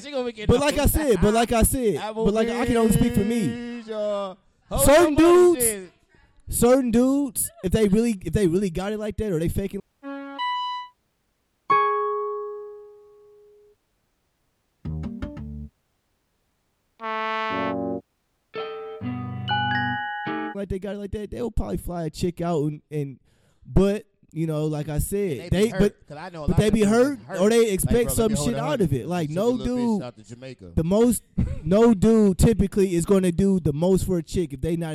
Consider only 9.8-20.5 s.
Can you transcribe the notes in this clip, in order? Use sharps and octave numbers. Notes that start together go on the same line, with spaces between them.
C#4
B5
G#4 C#6
D#2
G3 A#3
D4
D2
A3
F#2 A#2
A4 D#5 G5
G2 B2 B3
G#5 F#6 F#7
G#6 A#6
A3 D#4 G4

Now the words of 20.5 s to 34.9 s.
like they got it like that, they'll probably fly a chick out and, and but you know, like I said, they, but because I know a but lot they be hurt, hurt. or they Like, expect bro, some shit out of it. Like Took no a little bitch dude, Jamaica. the most no dude typically is going to do the most for a chick if they not